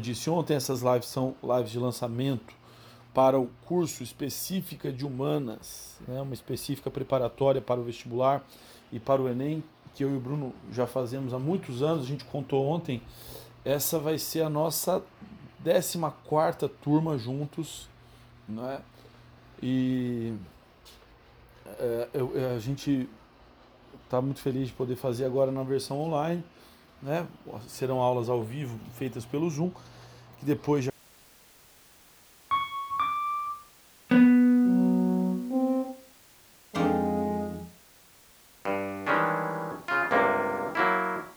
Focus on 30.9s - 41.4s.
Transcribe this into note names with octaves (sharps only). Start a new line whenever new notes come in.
C#6
D6
B3
F#3
C4
F2 G#3 D#4 F5
G2
D#3 E3 G3 G#3 C#4 D4
C#3 F4
C#2 G2 C3 A#3
F#3 A#3 E4